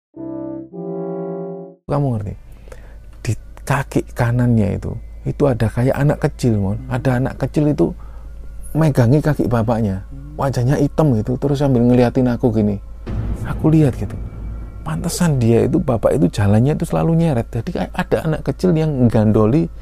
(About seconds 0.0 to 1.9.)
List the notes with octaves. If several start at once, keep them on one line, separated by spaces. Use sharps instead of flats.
C2 D4 E4
E3 F3 C#4 E4 F4 G4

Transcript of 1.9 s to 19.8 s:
kamu ngerti? Di kaki kanannya itu itu ada kayak anak kecil mon. Ada anak kecil itu megangi kaki bapaknya. Wajahnya hitam gitu terus sambil ngeliatin aku gini. Aku lihat gitu pantesan dia itu bapak itu jalannya itu selalu nyeret. Jadi ada anak kecil yang gandoli